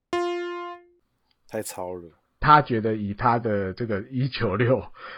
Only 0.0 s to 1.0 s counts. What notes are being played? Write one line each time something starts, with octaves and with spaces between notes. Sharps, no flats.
F4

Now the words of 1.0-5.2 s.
太超了。他觉得以他的这个一九六